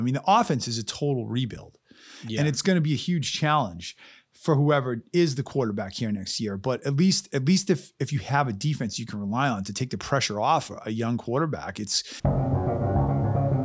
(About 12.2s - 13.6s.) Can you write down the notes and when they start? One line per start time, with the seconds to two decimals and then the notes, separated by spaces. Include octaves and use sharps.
12.24 F#1
12.38 C3
12.53 F#2
12.67 A#2
12.81 G2
12.95 C#2
13.08 C#3
13.23 G#2
13.35 C#3
13.51 C3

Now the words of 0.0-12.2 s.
I mean, the offense is a total rebuild, Yeah. and it's going to be a huge challenge for whoever is the quarterback here next year. But at least at least if if you have a defense you can rely on to take the pressure off a young quarterback, it's